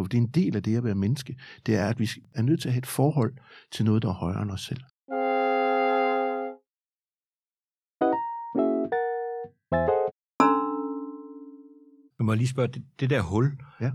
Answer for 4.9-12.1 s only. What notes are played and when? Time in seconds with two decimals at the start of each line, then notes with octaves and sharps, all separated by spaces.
5.11 C4 G#4 F5
8.01 C#4 E4 G4 B4 D#5 F#5
8.13 A#5
8.55 A#3 C#4 E4 F#4 G#4 E5
8.92 A#4 F#5 A6
9.72 E2 C5 E5 G#5 A6
9.88 G#4 A4 C5 D#5 F#5
10.40 C#4 D4 A4 A#5 C6 E6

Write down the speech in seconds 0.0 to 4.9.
For det er en del af det at være menneske. Det er, at vi er nødt til at have et forhold til noget, der er højere end os selv.